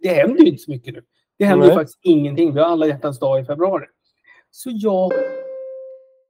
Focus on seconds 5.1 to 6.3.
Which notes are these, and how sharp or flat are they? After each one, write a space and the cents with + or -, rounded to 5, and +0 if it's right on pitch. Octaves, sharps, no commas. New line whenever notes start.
C5 +10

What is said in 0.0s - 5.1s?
det händer inte så mycket nu. Det händer Nej. faktiskt ingenting. Vi har alla hjärtans dag i februari. Så jag